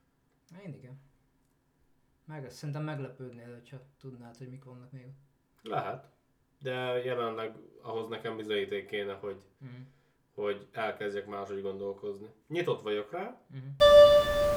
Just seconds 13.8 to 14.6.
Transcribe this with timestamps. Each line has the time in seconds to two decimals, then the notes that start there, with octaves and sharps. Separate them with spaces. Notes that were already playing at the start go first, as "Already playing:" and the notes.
Already playing: D5